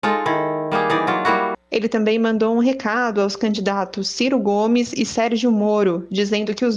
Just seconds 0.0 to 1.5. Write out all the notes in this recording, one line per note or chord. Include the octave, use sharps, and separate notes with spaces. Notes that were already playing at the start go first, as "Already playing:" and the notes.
G#3 D#4 F4 A4
D#3 E4
G3 A#3 G4 G#4
E3 D#4 D5
F#3 F4
G3 A#3 E4 F#4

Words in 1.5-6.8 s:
Ele também mandou um recado aos candidatos Ciro Gomes e Sérgio Moro, dizendo que os